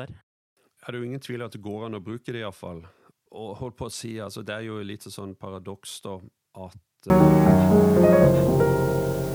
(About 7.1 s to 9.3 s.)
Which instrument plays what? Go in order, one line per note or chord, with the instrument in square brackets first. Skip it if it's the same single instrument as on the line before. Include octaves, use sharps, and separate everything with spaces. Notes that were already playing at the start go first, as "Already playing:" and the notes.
Already playing: [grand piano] D#2 F#3 C#5
D#3
F#2
G#3
F3
D#5
C#5
F#1 C5
C3
A#4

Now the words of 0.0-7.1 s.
der? Ja, det er jo ingen tvil at det går an å bruke det, iallfall. Og holdt på å si, altså, det er jo litt sånn paradoks, da, at